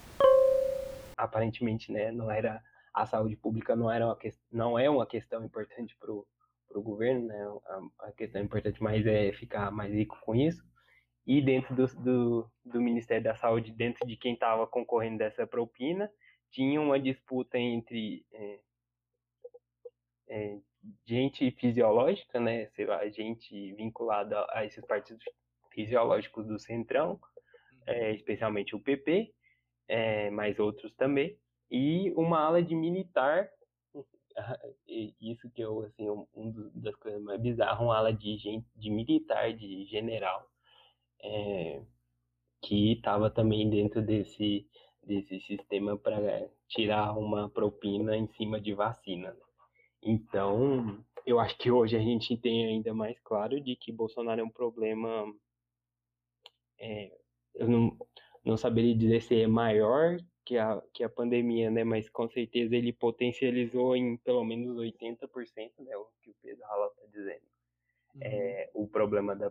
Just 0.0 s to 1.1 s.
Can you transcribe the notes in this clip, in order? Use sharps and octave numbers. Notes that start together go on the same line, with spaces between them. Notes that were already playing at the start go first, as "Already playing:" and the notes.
C5 C#5